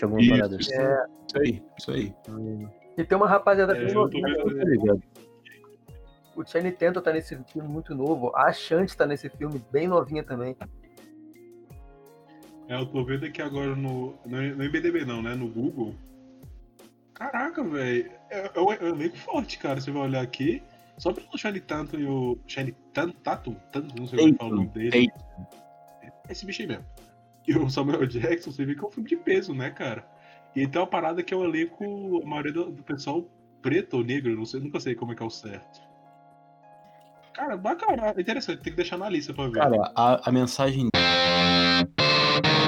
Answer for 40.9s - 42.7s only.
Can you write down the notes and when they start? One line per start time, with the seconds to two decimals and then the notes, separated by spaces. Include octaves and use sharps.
40.95 F2 C4
41.99 D3 C5
42.45 C#2 D#3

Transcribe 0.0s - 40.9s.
alguma Isso, parada assim? É, Isso aí, isso aí. E tem uma rapaziada É, bem eu tô novinha. vendo- tô ligado. O Channing Tatum tá nesse filme muito novo. A Shanti tá nesse filme bem novinha também. É, eu tô vendo aqui agora no. No, no MDB não, né? No Google. Caraca, velho. É, é, é elenco forte, cara. Você vai olhar aqui. Só pelo Shiny Tatum e o. Shiny Tatum? Tatum? Tatum? Não sei como é que fala o nome dele. Esse bicho aí mesmo. E o Samuel Jackson, você vê que é um filme de peso, né, cara? E tem uma parada que é o elenco, a maioria do, do pessoal preto ou negro, não sei, nunca sei como é que é o certo. Cara, bacana, interessante, tem que deixar na lista pra ver. Cara, a, a mensagem